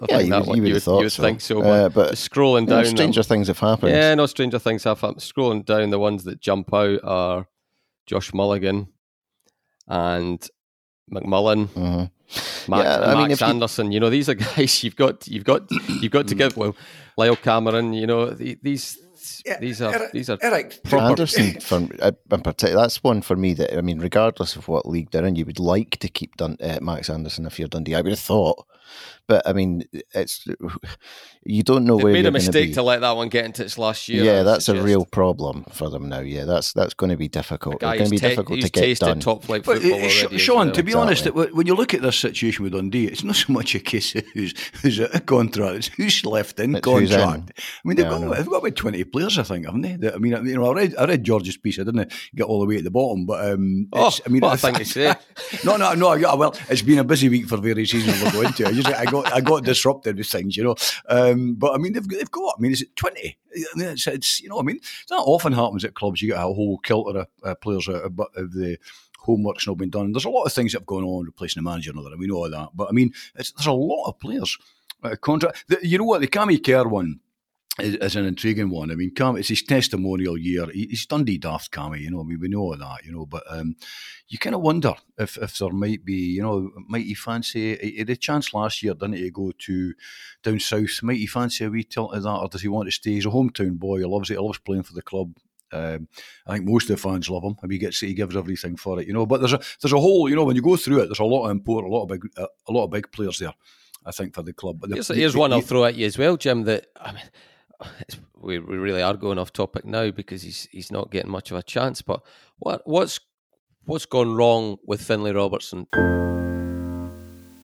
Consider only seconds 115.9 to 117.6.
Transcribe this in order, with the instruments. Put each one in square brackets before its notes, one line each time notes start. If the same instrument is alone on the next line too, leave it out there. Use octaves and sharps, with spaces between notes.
[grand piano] F2 A3 G6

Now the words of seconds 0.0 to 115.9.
I yeah, think that would, you would, you would, you would so. think so. Uh, but scrolling down, stranger them, things have happened. Yeah, no stranger things have happened. Scrolling down, the ones that jump out are Josh Mulligan and McMullan. Mm-hmm. Max, yeah, I Max mean, Anderson, you, you, know, these are guys you've got, you've got, you've got to give. Well, Lyall Cameron, you know, these yeah, these are Eric, these are Eric Anderson for uh, in particular. That's one for me that I mean, regardless of what league they're in, you would like to keep Dun- uh, Max Anderson if you're Dundee. I would have thought, but I mean, it's you don't know they where made a mistake to let that one get into its last year. Yeah, that's a real problem for them now. Yeah, that's that's going to be difficult. It's going to be ta- difficult to get done. Top flight football but, uh, Sean, well. to be exactly. honest, when you look at this situation with Dundee, it's not so much a case of who's who's a contract; it's who's left in it's contract. In. I mean, they've yeah, got they've got about twenty players, I think, haven't they? I mean, you know, I read I read George's piece. I didn't get all the way at the bottom, but um, oh, I mean, what I think it's no, no, no. Well, it's been a busy week for various reasons we're going to. I I got I got disrupted with things, you know. Um, but I mean, they've they've got. I mean, is it twenty? I mean, it's, it's you know. I mean, that often happens at clubs. You get a whole kilter of uh, players out of, of the homework's not been done. There's a lot of things that have gone on replacing the manager and all that, we know all that. But I mean, there's a lot of players. Uh, contract. The, you know what? The Cammy Kerr one is, is, an intriguing one. I mean, Cam, it's his testimonial year. He, he's Dundee daft, Cammy, you know. I mean, we know all that, you know. But um, you kind of wonder if, if there might be, you know, might he fancy? He had a chance last year, didn't he, to go to down south? Might he fancy a wee tilt of that, or does he want to stay? He's a hometown boy. He loves it. He loves playing for the club. Um, I think most of the fans love him. I mean, he gets he gives everything for it, you know. But there's a there's a whole, you know, when you go through it, there's a lot of important, a lot of big, uh, a lot of big players there. I think for the club. But the, here's, here's the, one I'll throw at you as well, Jim. That I mean we, we really are going off topic now because he's he's not getting much of a chance. But what what's what's gone wrong with Finlay Robertson?